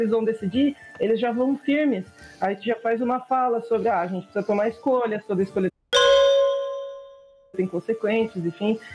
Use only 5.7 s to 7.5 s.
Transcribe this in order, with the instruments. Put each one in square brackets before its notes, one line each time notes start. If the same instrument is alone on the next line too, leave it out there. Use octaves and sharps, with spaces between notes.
[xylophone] B4 C#5 C6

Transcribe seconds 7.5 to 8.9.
tem consequências, enfim.